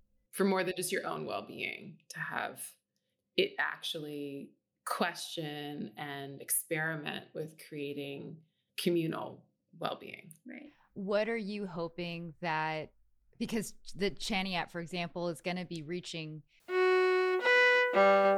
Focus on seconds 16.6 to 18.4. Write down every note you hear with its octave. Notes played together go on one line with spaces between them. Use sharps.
F#4
B4
G3